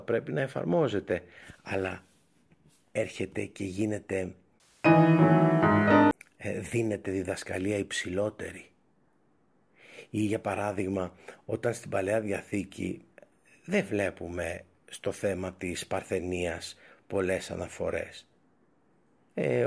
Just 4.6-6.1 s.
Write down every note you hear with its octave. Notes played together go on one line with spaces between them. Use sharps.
D#3 E3 D#5 D#7
F#3 A3
G#2
D4 A#4 D#5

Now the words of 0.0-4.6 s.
πρέπει να εφαρμόζεται, αλλά έρχεται και γίνεται,